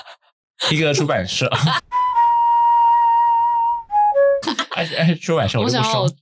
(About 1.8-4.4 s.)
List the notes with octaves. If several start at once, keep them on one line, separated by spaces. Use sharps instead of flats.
B5
A#5
G#5
C#5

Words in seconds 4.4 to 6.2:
哎哎，出版社我想要我说。